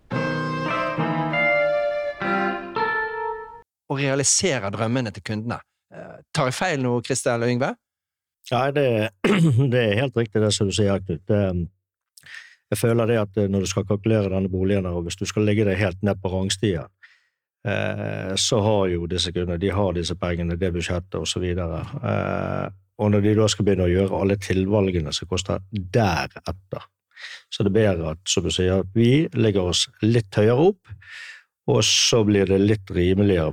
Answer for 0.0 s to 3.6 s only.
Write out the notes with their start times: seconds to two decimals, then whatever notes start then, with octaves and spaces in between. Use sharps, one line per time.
0.12 B1 D#3 C5
0.66 D#4 D5 E5
0.98 D#3 E3 A#3 D#4
1.33 D5 F5
2.22 G3 C4 F4
2.76 A4 A#4 A5